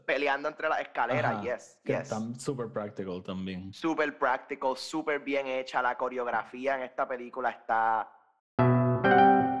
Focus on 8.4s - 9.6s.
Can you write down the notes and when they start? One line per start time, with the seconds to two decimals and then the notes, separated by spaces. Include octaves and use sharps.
8.59 B2 E5
9.04 G3 C4 G5
9.11 F#5
9.18 G5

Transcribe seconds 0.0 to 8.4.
Peleando entre las escaleras, yes. Que están super practical también. Super practical, super bien hecha. La coreografía en esta película está